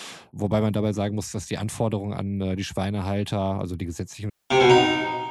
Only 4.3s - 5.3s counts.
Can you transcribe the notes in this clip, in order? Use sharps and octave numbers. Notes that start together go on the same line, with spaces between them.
C3
B2
D#4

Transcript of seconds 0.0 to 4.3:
Wobei man dabei sagen muss, dass die Anforderungen an äh, die Schweinehalter, also die gesetzlichen